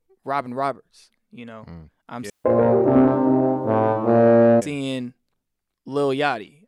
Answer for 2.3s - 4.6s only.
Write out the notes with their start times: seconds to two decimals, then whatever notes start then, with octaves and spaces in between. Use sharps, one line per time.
2.45 A#2 C5
2.59 A#4
2.71 G4
2.85 C3 D4
2.95 C4
3.05 D4
3.25 C3 D#4
3.65 A2
4.05 A#2